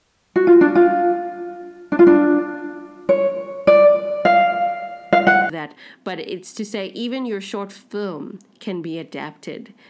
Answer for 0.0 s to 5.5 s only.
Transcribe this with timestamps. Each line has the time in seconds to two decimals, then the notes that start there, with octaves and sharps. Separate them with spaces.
0.36 F#4
0.47 F4
0.61 D4
0.75 F4
1.92 D4
1.99 F4
2.07 D4
3.09 C#5
3.67 D5
4.25 F5
5.13 F5
5.27 F#5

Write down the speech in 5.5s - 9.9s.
that. But it's to say even your short film can be adapted